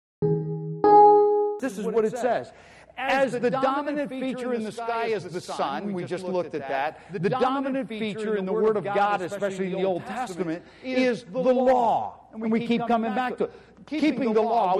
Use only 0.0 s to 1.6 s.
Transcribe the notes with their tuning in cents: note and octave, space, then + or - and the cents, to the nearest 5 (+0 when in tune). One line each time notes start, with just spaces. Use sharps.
D#3 +30 G#4 -10
D#4 +0 G#4 +0